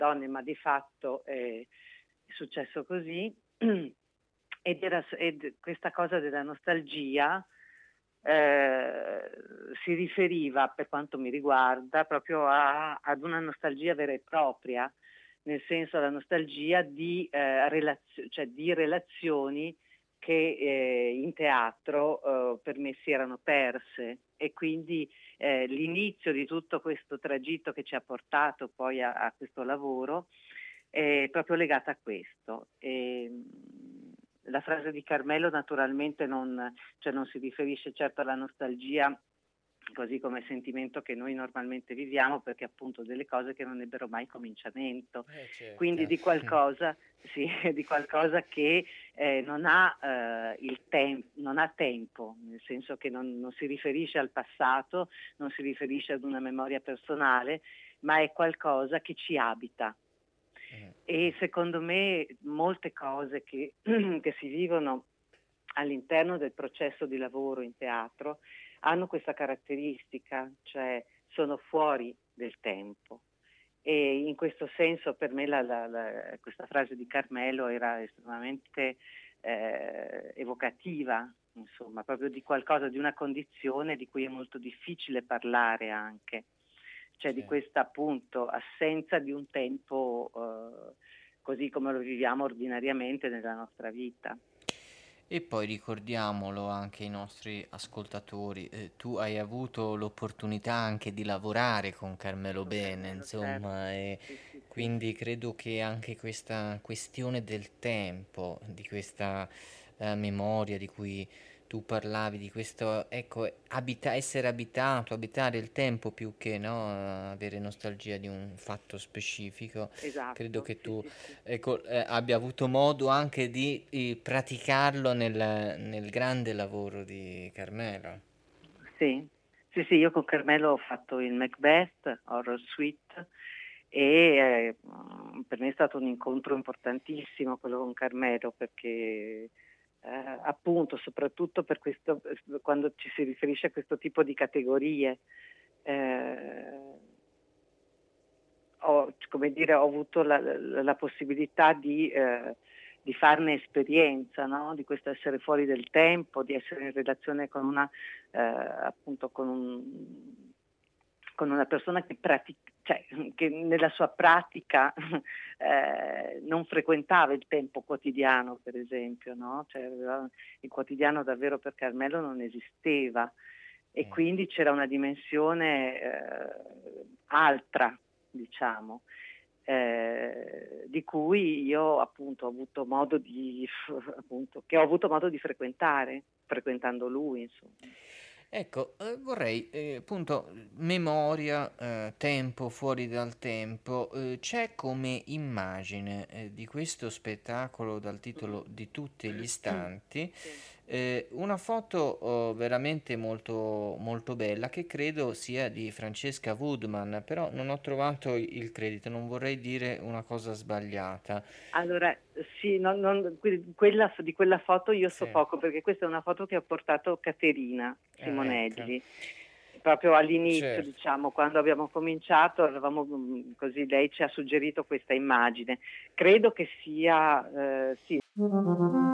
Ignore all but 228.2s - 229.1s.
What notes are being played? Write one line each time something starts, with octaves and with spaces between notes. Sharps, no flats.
G#3
G3
F3
F3
C4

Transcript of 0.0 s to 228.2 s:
donne, ma di fatto è, è successo così. Ed era ed questa cosa della nostalgia eh, si riferiva, per quanto mi riguarda, proprio a, ad una nostalgia vera e propria, nel senso alla nostalgia di, eh, relazio- cioè di relazioni che eh, in teatro eh, per me si erano perse e quindi eh, l'inizio di tutto questo tragitto che ci ha portato poi a, a questo lavoro è proprio legata a questo. E, la frase di Carmelo naturalmente non, cioè non si riferisce certo alla nostalgia così come sentimento che noi normalmente viviamo perché appunto delle cose che non ebbero mai cominciamento Eh, certo. quindi di qualcosa, sì, di qualcosa che eh, non, ha, eh, il tem- non ha tempo nel senso che non, non si riferisce al passato non si riferisce ad una memoria personale ma è qualcosa che ci abita e secondo me molte cose che, che si vivono all'interno del processo di lavoro in teatro hanno questa caratteristica, cioè sono fuori del tempo. E in questo senso per me la, la, la, questa frase di Carmelo era estremamente eh, evocativa, insomma, proprio di qualcosa, di una condizione di cui è molto difficile parlare anche cioè di questa appunto assenza di un tempo eh, così come lo viviamo ordinariamente nella nostra vita. E poi ricordiamolo anche ai nostri ascoltatori, eh, tu hai avuto l'opportunità anche di lavorare con Carmelo Bene, insomma, e quindi credo che anche questa questione del tempo, di questa eh, memoria di cui tu parlavi, di questo, ecco, abita- essere abitato, abitare il tempo più che no, avere nostalgia di un fatto specifico, Esatto, credo che tu sì, sì. ecco, eh, abbia avuto modo anche di eh, praticarlo nel, nel grande lavoro di Carmelo. Sì, sì, sì, io con Carmelo ho fatto il Macbeth, Horror Suite e eh, per me è stato un incontro importantissimo quello con Carmelo perché eh, appunto soprattutto questo, quando ci si riferisce a questo tipo di categorie eh, ho, dire, ho avuto la, la, la possibilità di, eh, di farne esperienza, no? di questo essere fuori del tempo, di essere in relazione con una, eh, con, un, con una persona che, pratica, cioè, che nella sua pratica eh, non frequentava il tempo quotidiano, per esempio, no? cioè, il quotidiano davvero per Carmelo non esisteva e quindi c'era una dimensione eh, altra diciamo, eh, di cui io appunto ho avuto modo di, appunto, che ho avuto modo di frequentare, frequentando lui, insomma. Ecco, eh, vorrei eh, appunto memoria, eh, tempo fuori dal tempo, eh, c'è come immagine eh, di questo spettacolo dal titolo Di tutti gli istanti eh, una foto oh, veramente molto, molto bella che credo sia di Francesca Woodman, però non ho trovato il credito, non vorrei dire una cosa sbagliata. Allora, sì, non, non, quella, di quella foto io so Sì. poco perché questa è una foto che ha portato Caterina Ah, Simonelli. ecco. Proprio all'inizio, Certo. diciamo, quando abbiamo cominciato, avevamo, mm, così lei ci ha suggerito questa immagine. Credo che sia eh, sì,